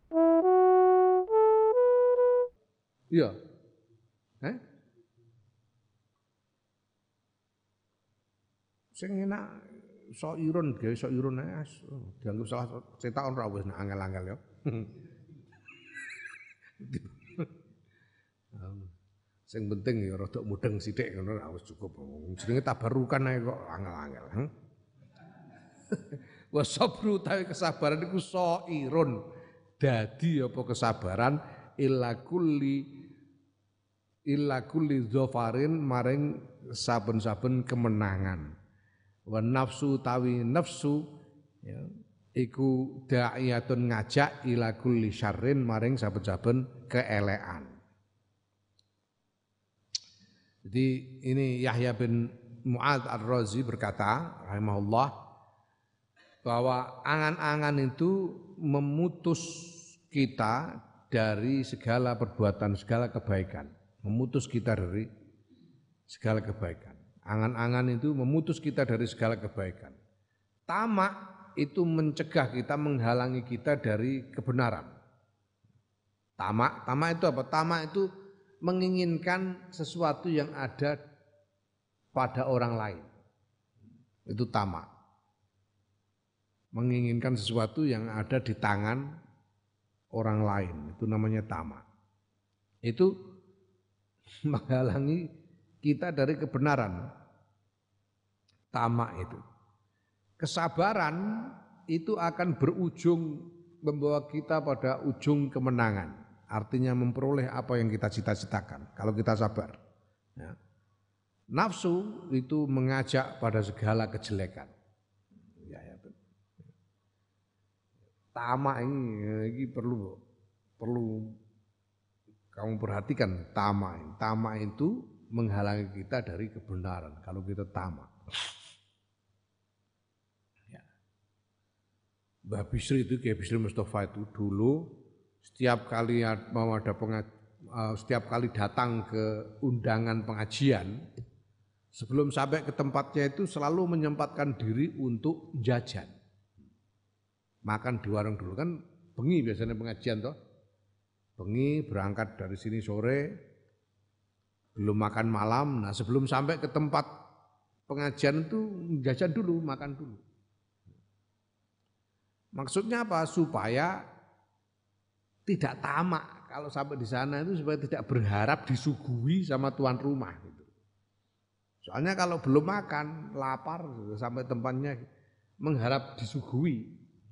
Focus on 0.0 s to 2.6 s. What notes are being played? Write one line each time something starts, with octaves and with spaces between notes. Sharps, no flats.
E4
F#4
A4
B4
B4